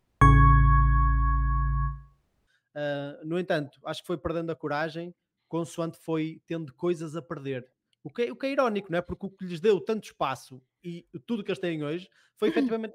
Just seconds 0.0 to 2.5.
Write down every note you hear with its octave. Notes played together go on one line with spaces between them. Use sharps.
A1 C#3 C#6 G#6